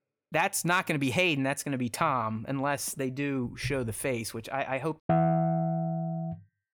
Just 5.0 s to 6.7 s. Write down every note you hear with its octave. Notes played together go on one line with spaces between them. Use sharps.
E3 E5 F#5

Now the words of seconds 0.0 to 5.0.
That's not going to be Hayden. That's going to be Tom, unless they do show the face, which I, I hope